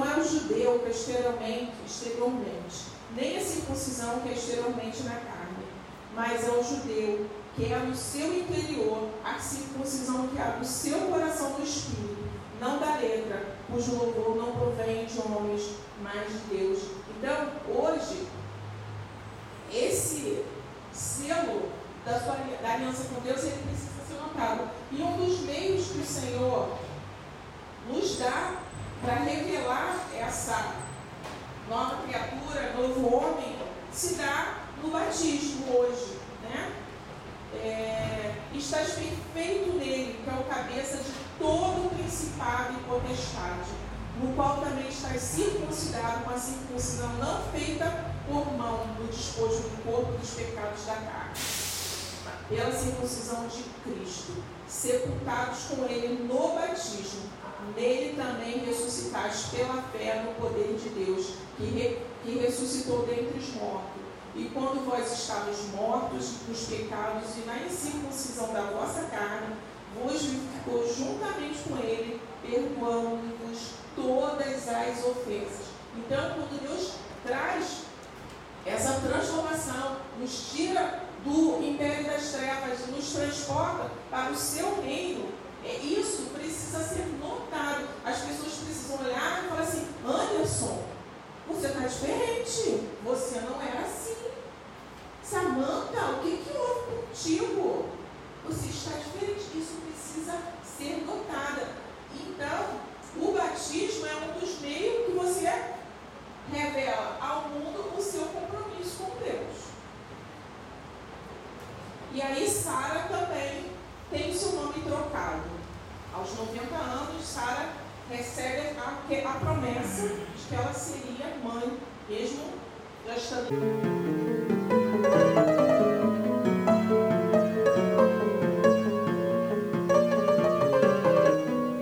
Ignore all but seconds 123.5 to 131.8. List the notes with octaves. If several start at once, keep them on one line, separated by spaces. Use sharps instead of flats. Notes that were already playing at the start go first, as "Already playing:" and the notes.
Already playing: C#3 A4
A3
F3
D#3
A#3
G3
A2 B4
G#3
C#5
E3 D5
C#5
D#3 E5
D#5
C4 D5
D#5
G#3
A2
B3
F#3
A2 E5
A3
F3
A2 D#5
A3
C#5
F#3
A2 C5
G#3
F3
A2 C#5
G#3
F3
A#2
G#3
F3
C#5
A#2 D5
C#5
G#3
D5
F3
D#5
C#3 D5
C5
G3 C#5
E3 C5
D5
D#3 C#5
B3